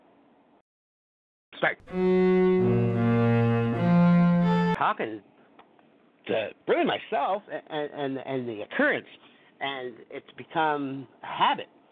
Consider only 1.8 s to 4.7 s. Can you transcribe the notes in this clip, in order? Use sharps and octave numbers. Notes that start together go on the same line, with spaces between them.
F#3
A#2
A#2
F3
A4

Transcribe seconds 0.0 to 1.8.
start